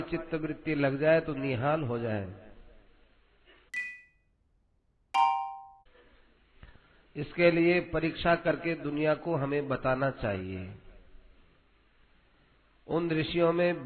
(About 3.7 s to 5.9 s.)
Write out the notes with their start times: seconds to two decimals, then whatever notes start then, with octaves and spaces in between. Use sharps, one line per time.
3.74 B6 D#7
5.14 G5 A#5 C6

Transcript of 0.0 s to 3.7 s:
चित्त वृत्ति लग जाए तो निहाल हो जाए।